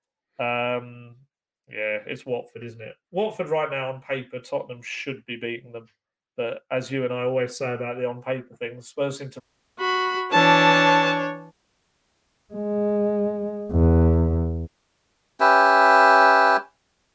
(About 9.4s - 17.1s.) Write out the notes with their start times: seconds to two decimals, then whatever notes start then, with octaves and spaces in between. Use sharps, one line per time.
9.79 F#4 B5
10.32 E3 D4 C#5 A5
12.54 G#3
13.71 E2
15.40 C#4 G4 B4 E5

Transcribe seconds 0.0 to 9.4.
Um, yeah, it's Watford, isn't it? Watford right now on paper, Tottenham should be beating them. But as you and I always say about the on paper things, Spurs seem to